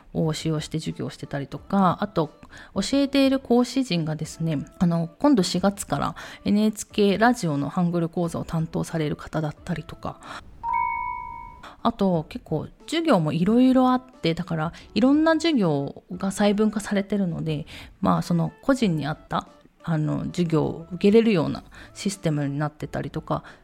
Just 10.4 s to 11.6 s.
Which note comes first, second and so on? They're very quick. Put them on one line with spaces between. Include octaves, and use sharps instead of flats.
A#5 B5 C#7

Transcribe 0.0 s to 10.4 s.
を使用して授業してたりとか、あと、教えている講師陣がですね、あの、今度4月から NHK ラジオのハングル講座を担当される方だったりとか、